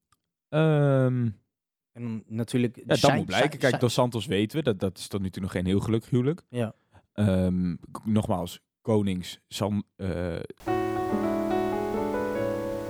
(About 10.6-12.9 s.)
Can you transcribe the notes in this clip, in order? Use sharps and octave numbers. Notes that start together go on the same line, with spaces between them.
A2 F#4
F#4
G#3 D4
E4
A2 F#4
G#4
G#3 D4 A4
B4
A2 C#5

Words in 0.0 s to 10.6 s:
ehm, En dan natuurlijk... ja, dat zijn- moet blijken. zijn- Kijk, zijn- Dos Santos weten we. Dat, dat is tot nu toe nog geen heel gelukkig huwelijk. Ja. Ehm, nogmaals, Konings zal, eh,